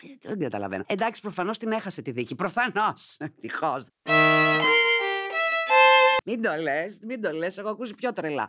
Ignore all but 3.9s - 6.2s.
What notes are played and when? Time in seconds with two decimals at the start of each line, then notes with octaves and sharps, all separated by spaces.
4.07 D#3 E5
4.62 A#4 C6
5.00 G4
5.33 E5
5.68 C5 A5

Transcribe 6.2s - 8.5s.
Μην το λες, μην το λες. Έχω ακούσει πιο τρελά.